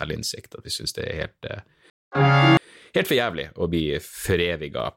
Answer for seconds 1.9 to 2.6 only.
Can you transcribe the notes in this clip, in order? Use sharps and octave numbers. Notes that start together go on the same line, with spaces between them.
C#3 D4 G4 C#5 F5
E3